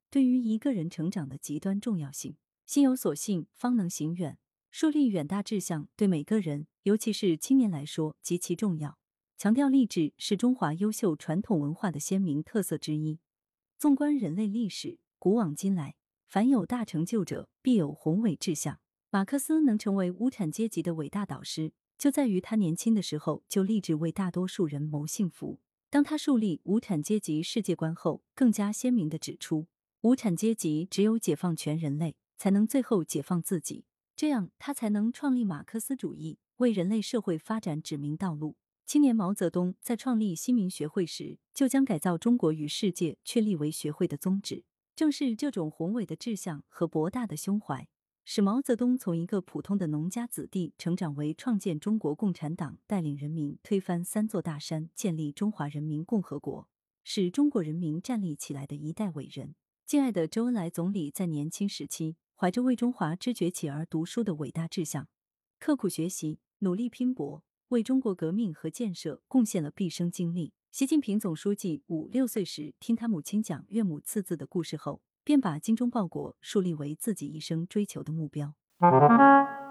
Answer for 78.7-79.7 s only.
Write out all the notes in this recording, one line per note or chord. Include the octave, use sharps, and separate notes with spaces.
F3
C3
D3
A#3
C#4